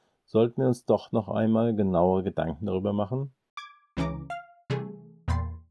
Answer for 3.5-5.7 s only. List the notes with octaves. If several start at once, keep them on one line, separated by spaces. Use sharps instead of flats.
D6 G#6
C#2 C#3 E3 C#4 A#5 D6
F5 F6
C3 E3 G3 A3 G#4
E2 A#2 G5 B5 C6 A6